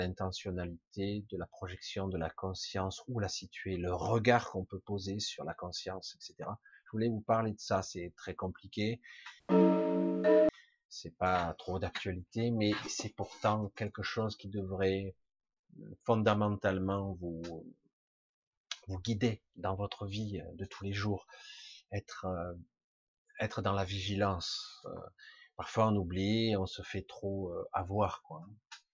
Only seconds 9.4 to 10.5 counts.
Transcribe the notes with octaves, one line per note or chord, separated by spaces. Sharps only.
F#3 C#4 E4 A4 D#5
D#4 A4 D#5